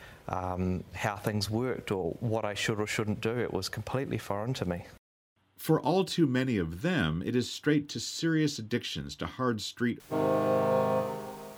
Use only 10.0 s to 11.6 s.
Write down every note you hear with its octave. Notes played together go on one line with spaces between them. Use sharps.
G#2 C3 D#3